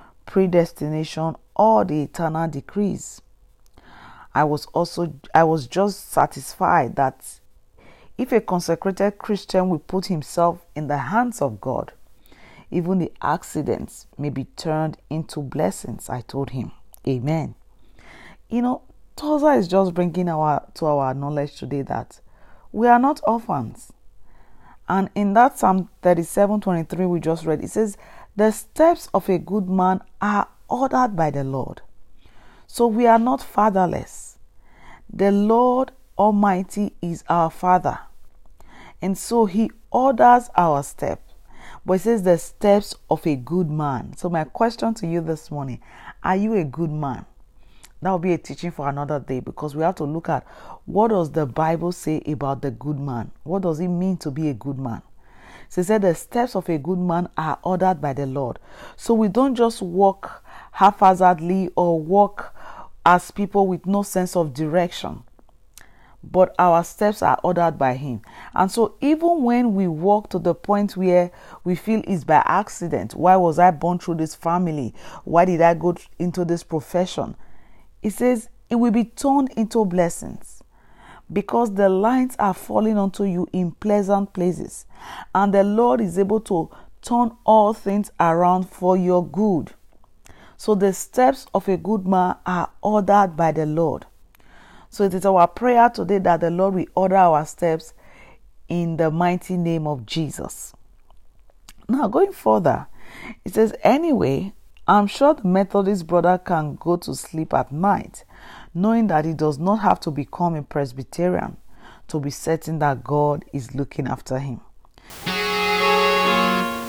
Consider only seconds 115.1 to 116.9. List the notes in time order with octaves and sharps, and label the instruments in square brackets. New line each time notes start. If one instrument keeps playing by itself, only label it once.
[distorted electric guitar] F#3 F#4 [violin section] G#4
[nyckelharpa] A4 [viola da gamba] C#5
[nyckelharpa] A#3 F4